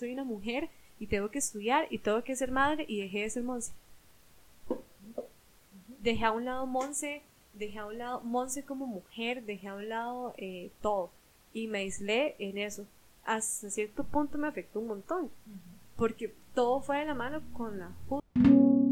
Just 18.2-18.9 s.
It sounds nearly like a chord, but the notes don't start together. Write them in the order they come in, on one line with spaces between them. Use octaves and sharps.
B3 G#3 C#4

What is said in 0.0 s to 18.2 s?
soy una mujer y tengo que estudiar y tengo que ser madre y dejé de ser Monse. Dejé a un lado Monse, dejé a un lado Monse como mujer, dejé a un lado eh, todo y me aislé en eso. Hasta cierto punto me afectó un montón, porque todo fue de la mano con la,